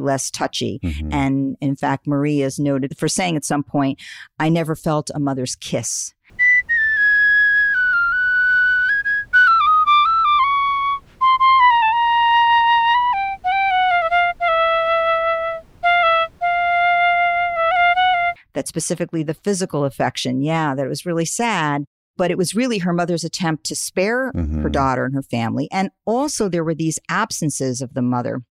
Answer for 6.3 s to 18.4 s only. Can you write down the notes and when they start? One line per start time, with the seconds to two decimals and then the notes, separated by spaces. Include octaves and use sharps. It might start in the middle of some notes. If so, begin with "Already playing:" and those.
6.39 B6
6.69 A#6
6.77 A6
6.97 G#6
7.74 F#6
7.93 F6
8.12 F#6
8.89 G#6
9.05 G#6
9.33 F#6
9.47 E6
9.60 D6
9.67 D#6
9.86 D6
10.05 E6
10.25 D6
10.39 C6
10.44 C#6
11.21 C6
11.40 C6
11.60 B5
11.71 A#5
11.82 A5
11.93 A#5
12.95 B5
13.13 G5
13.44 F#5
13.52 G5
13.71 F#5
13.91 F5
14.02 E5
14.10 F5
14.40 F5
14.48 E5
15.83 F5
16.03 E5
16.41 F5
17.56 E5
17.71 F#5
17.76 F5
17.95 F#5
18.14 F5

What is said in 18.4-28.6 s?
that specifically the physical affection, yeah, that it was really sad, but it was really her mother's attempt to spare mm-hmm. her daughter and her family. And also there were these absences of the mother